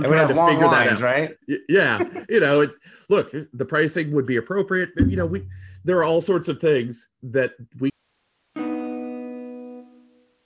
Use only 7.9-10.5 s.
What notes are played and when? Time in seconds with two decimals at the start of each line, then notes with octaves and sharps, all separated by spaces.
8.56 B3 D4 D#4